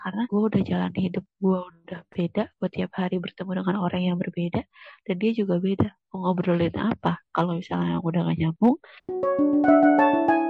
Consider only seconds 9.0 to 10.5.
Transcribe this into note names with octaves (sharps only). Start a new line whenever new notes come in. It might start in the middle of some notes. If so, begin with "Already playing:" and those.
F#4
C#5
D4
D4
F#5
D4 E5
D4 F#5
C#5 A5
E4
E4 G#5